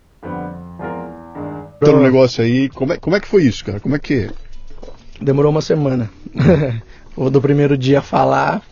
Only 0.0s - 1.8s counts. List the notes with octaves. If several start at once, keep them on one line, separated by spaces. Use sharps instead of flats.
F2 D3 G3 B3
E2 F3 G#3 C4 F4 A#4
G2 D#3 G#3